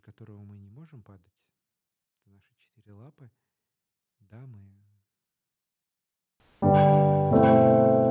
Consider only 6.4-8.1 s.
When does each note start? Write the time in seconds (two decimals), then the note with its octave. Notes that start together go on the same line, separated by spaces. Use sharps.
6.62 G2 D3 G3
7.31 B2 A3 C4 E4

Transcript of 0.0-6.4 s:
которого мы не можем падать. Это наши четыре лапы. Да, мы